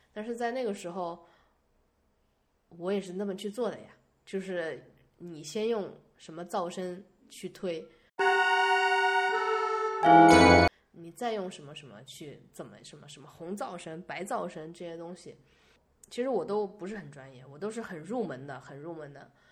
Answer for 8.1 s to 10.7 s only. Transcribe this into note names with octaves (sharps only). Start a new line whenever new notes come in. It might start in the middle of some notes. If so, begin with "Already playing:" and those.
G4 F#5 A#5
A4
G#2 E3 E4 F5 G#5
F2 B4 C#7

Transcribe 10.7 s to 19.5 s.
你再用什么什么去怎么什么什么红噪声、白噪声这些东西，其实我都不是很专业，我都是很入门的，很入门的。